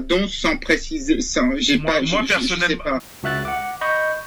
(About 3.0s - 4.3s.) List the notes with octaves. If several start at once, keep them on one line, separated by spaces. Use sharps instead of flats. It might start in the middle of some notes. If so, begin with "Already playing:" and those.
C#2 F#4 E5 F#6 A6
F#5 D6
D#5 B5 C#6 G6